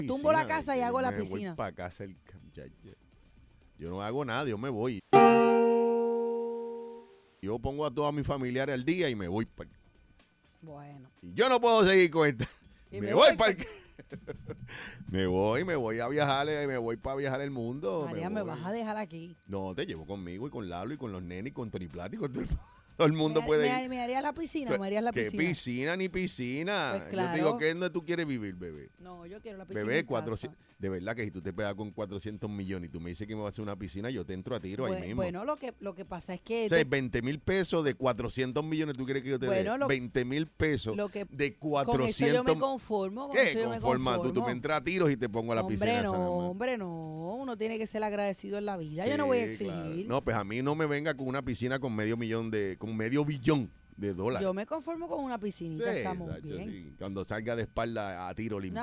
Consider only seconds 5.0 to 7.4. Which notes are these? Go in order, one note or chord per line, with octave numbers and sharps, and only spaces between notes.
A#3 G4